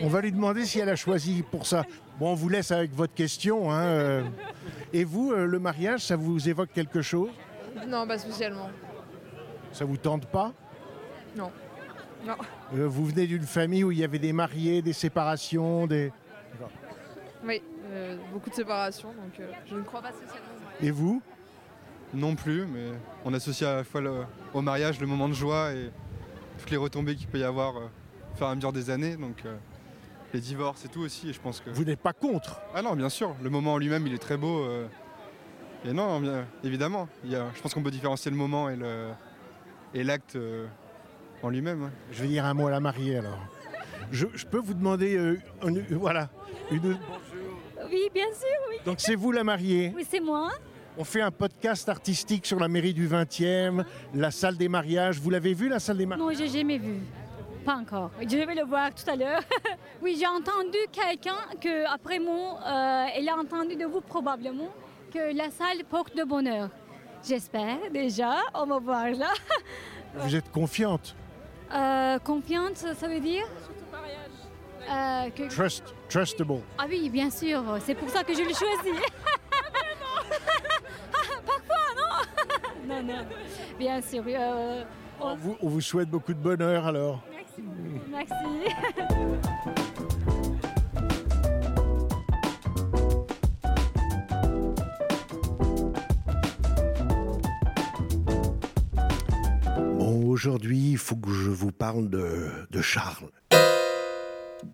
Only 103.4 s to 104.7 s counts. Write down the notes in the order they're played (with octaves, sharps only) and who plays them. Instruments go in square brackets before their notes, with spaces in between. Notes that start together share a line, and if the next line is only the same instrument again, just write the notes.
[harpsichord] F4 B4 C5 D#5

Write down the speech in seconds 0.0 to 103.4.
On va lui demander si elle a choisi pour ça. Bon, on vous laisse avec votre question. Hein, euh. Et vous, euh, le mariage, ça vous évoque quelque chose? Non, pas spécialement. Ça vous tente pas? Non. Non. Euh, vous venez d'une famille où il y avait des mariés, des séparations, des. Oui, euh, beaucoup de séparations, donc euh, je ne crois pas spécialement. Et vous? Non plus, mais on associe à la fois au mariage le moment de joie et toutes les retombées qu'il peut y avoir au fur et à mesure des années, donc les divorces et tout aussi, et je pense que... Vous n'êtes pas contre Ah non, bien sûr, le moment en lui-même, il est très beau. et non, évidemment, je pense qu'on peut différencier le moment et le, et l'acte euh, en lui-même. Hein. Je vais dire un mot à la mariée alors. Je, peux vous demander, euh, voilà, une... Oui, bien sûr, oui. Donc c'est vous la mariée Oui, c'est moi. On fait un podcast artistique sur la mairie du 20e, la salle des mariages. Vous l'avez vu, la salle des mariages Non, j'ai jamais vu. Pas encore. Je vais le voir tout à l'heure. oui, j'ai entendu quelqu'un que, après moi, euh, elle a entendu de vous probablement que la salle porte de bonheur. J'espère déjà. On va voir là. Vous êtes confiante euh, Confiante, ça veut dire Surtout mariage. Euh, que... Trust, trustable. Ah oui, bien sûr. C'est pour ça que je l'ai choisi. Bien sûr. Euh, on... vous, on vous souhaite beaucoup de bonheur alors. Merci. Merci. aujourd'hui, il faut que je vous parle de, Charles.